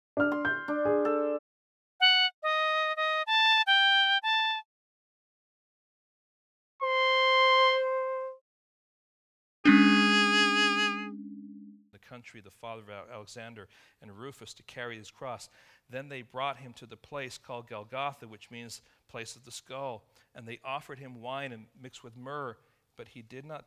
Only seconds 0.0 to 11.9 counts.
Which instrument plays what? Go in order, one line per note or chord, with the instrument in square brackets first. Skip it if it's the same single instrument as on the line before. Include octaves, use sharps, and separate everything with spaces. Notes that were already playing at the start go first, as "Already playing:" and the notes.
[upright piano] D4 F6
[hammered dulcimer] C6
[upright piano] G6
[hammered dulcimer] D4
[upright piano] G#4
[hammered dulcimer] A4
[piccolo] F#5
D#5
D#5
A5
G5
A5
[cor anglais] C5 [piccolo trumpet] C6
[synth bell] G#3 C#4 D4 [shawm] G#4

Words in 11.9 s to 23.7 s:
the country, the father of Alexander and Rufus, to carry his cross. Then they brought him to the place called Golgotha, which means place of the skull. And they offered him wine and mixed with myrrh, but he did not